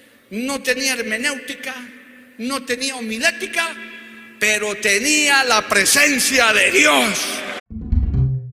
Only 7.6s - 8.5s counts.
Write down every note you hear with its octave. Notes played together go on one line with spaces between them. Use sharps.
A3
B3
B3
C#4
C3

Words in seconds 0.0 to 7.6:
no tenía hermenéutica, no tenía homilética, pero tenía la presencia de Dios.